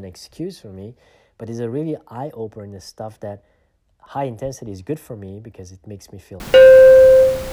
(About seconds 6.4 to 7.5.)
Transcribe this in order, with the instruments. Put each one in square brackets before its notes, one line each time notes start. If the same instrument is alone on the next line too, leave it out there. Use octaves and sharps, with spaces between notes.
[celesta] C5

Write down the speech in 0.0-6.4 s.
excuse for me, but it's a really eye opener stuff that high intensity is good for me because it makes me feel